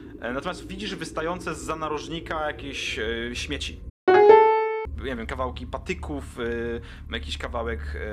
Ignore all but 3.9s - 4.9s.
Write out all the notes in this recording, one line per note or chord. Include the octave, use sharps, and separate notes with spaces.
F#4
G#4
A4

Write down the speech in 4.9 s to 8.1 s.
Nie wiem, kawałki patyków, e, jakiś kawałek